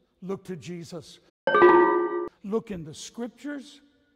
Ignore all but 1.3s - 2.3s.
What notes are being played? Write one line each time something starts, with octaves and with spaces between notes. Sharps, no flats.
C#5
G#4
F4
E4